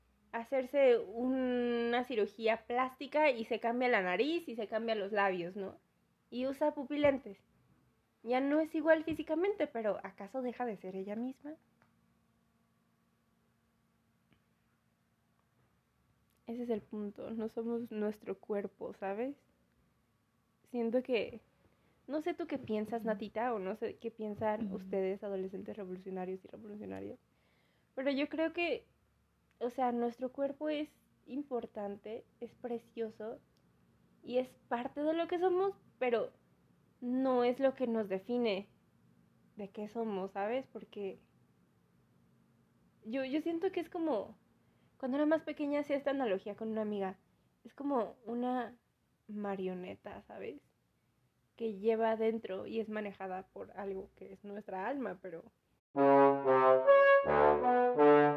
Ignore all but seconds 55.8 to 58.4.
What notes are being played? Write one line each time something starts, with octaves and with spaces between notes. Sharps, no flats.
C#3
C3
C#5
D2
B3
D3